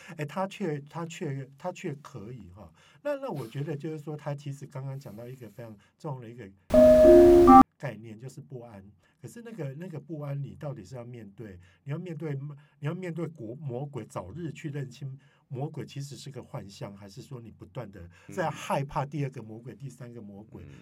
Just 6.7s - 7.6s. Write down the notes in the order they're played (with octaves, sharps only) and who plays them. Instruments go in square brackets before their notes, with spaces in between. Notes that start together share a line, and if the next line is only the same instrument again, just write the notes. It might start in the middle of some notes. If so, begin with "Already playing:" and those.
[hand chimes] B3 D#5
C#4 F4
[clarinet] C4 [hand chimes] D6